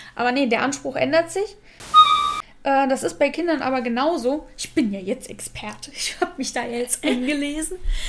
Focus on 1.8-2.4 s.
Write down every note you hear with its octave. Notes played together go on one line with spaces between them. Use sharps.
D#6
D6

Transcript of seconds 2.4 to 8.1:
Äh, das ist bei Kindern aber genauso. Ich bin ja jetzt Experte. Ich habe mich da jetzt eingelesen.